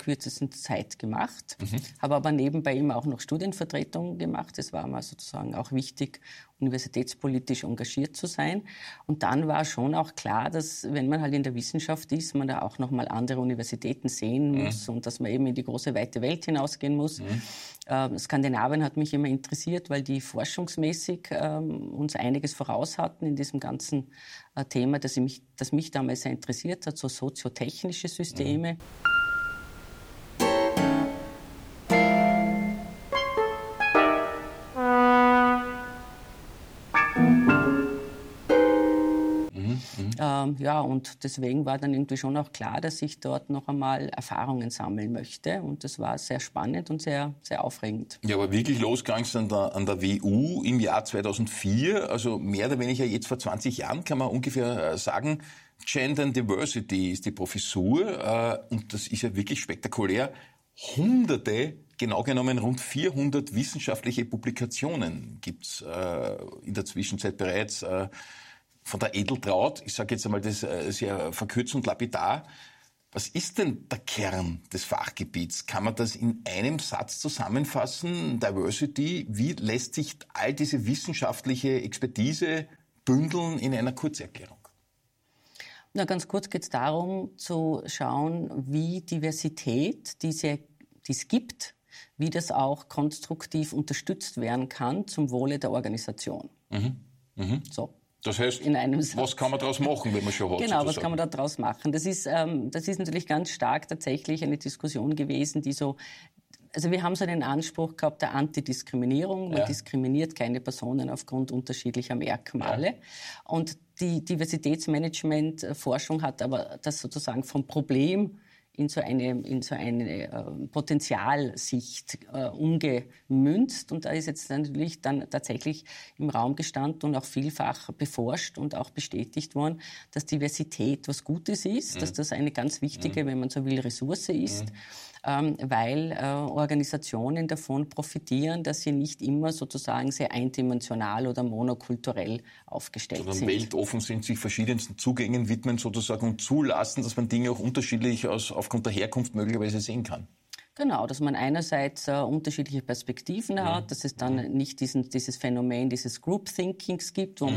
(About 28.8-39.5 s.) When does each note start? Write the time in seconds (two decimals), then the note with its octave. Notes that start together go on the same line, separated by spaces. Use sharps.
29.05 F6
30.40 E4 G4 A4 A#4 C5 C#5
30.77 D#3 A3 C#4 D#4 E4
31.90 F3 G#3 E4 A#4 D5 F5 A5 C7
33.12 C#5 C6
33.37 A4
33.80 G#5
33.95 D#4 G4 A#4 D5 E5 F#5
34.77 B3
36.94 D6 G#6 A6 C#7 D7 E7
37.16 E3 A#3 B3
37.27 B2
37.47 C2 D3 C6 F6 E7
37.63 C#4 G#4
38.49 D#4 G4 G#4 B4 C5